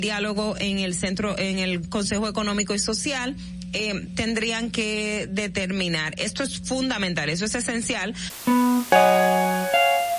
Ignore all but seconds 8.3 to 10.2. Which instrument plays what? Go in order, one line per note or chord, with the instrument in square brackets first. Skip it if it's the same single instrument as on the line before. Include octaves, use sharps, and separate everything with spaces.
[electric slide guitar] B3
[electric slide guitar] F#3 D#5 [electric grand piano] C#5 F#5 G#5
[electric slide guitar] F5